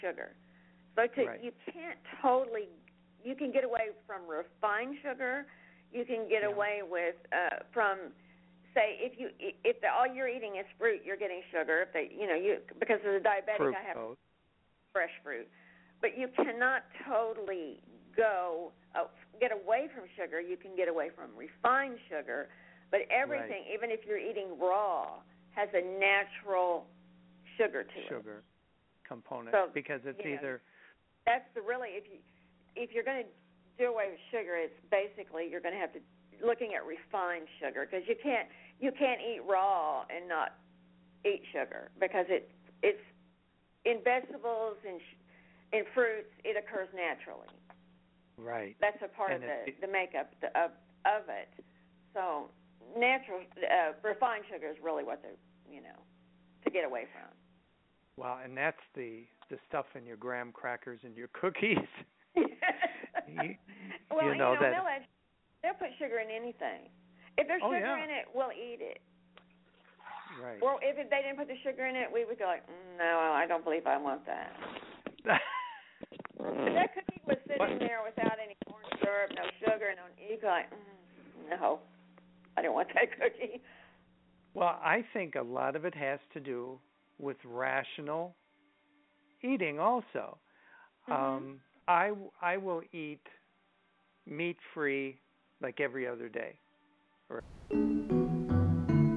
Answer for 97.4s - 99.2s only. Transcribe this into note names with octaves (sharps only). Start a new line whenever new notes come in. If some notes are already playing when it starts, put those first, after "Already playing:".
A3 D4 G#4
E3 B3 F#4
F#2 E3 B3
D3 A3 E4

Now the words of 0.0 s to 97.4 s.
sugar. So to, right. you can't totally. You can get away from refined sugar. You can get yeah. away with uh, from say if you if the, all you're eating is fruit, you're getting sugar. If they, you know, you because as a diabetic, fruit I have code. fresh fruit, but you cannot totally go uh, get away from sugar. You can get away from refined sugar, but everything, right. even if you're eating raw, has a natural sugar to sugar it. Sugar component so, because it's know, either that's the really if you if you're going to do away with sugar, it's basically you're going to have to looking at refined sugar because you can't you can't eat raw and not eat sugar because it it's in vegetables and in fruits it occurs naturally. Right. That's a part and of the the makeup of of it. So natural uh, refined sugar is really what they you know to get away from. Well, and that's the the stuff in your graham crackers and your cookies. you, well, you know, you know that they'll, add, they'll put sugar in anything. If there's oh, sugar yeah. in it, we'll eat it. Right. Well, if they didn't put the sugar in it, we would go like, mm, no, I don't believe I want that. If that cookie was sitting there without any corn syrup, no sugar, no, go like, mm, no, I don't want that cookie. Well, I think a lot of it has to do with rational eating also. Mhm. Um I I will eat meat free like every other day or